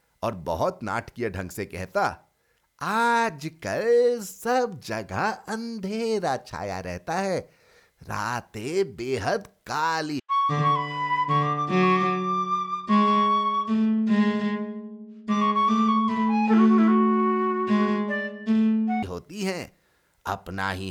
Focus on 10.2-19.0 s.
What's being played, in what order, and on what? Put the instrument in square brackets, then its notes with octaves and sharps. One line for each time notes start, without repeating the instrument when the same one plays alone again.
[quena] C#6
[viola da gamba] D3 [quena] D6
[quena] C#6
B5
[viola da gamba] D3 [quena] C#6
[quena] D6
D6
[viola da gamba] F#3 [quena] D6
[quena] C#6
D6
[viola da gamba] G#3 [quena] C#6
[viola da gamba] A3
G#3
[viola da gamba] G#3 [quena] D6
[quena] C#6
C#6
[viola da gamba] A3 [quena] D6
[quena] C#6
[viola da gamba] A3 [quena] B5
[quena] G#5
[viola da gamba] A3 [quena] A4
[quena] E4
F#4
F#4
E4
F#4
[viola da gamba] G#3
[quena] D5
[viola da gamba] A3
[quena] F#5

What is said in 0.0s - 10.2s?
और बहुत नाटकीय ढंग से कहता, आजकल सब जगह अंधेरा छाया रहता है। रातें बेहद काली